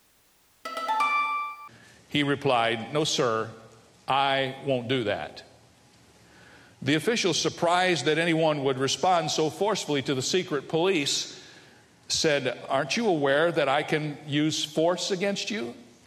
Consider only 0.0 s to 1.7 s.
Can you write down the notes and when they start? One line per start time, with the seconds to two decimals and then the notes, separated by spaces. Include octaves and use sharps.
0.65 E5
0.77 E5
0.88 A5
1.00 D6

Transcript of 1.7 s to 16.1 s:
he replied, No, sir, I won't do that. The official, surprised that anyone would respond so forcefully to the secret police, said, Aren't you aware that I can use force against you?